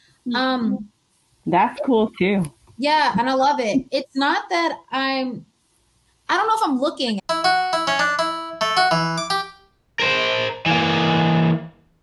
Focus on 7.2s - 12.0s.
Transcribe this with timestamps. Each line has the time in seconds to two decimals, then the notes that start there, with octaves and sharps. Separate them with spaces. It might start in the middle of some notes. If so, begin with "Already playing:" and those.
7.29 E4
7.44 F#4
7.73 E4
7.87 C#4
7.99 D4
8.19 E4
8.61 A3
8.77 F#4
8.91 E3
9.18 D6
9.30 G4
10.00 A#4 C5
10.66 E3 A#3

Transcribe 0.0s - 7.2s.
Mm-hmm. Um, that's cool too. Yeah, and I love it. It's not that I'm I don't know if I'm looking.